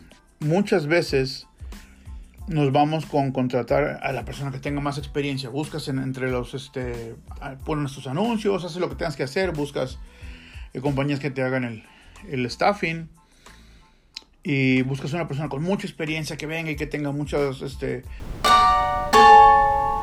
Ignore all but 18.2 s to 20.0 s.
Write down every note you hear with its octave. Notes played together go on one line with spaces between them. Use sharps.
D5 F#5 A#5
A4 C#5 G#5 A5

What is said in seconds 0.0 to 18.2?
Muchas veces nos vamos con contratar a la persona que tenga más experiencia. Buscas entre los, este, pones tus anuncios, haces lo que tengas que hacer, buscas eh, compañías que te hagan el, el, staffing y buscas una persona con mucha experiencia que venga y que tenga muchos este,